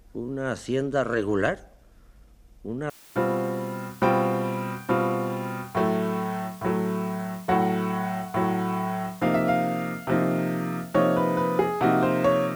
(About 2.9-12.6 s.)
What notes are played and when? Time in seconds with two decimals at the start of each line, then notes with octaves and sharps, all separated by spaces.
3.16 B2 G3 C4 F4
4.02 B2 G3 C4 F4 G5
4.89 B2 G3 C4 F4
5.75 A2 F#3 A3
6.61 A2 F#3 A3
7.48 A2 F#3 A3 F#5
8.34 A2 F#3 A3
9.22 C3 F3 A#3 D#4 F5
9.34 E5
9.48 F5
10.07 C3 F3 A#3 D#4
10.94 C3 F3 A#3 D#4 C#5
11.17 B4
11.37 B4
11.59 G#4
11.81 C3 F3 A#3 D#4 F#4
12.03 C5
12.24 C#5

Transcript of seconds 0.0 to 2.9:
¿Una hacienda regular? Una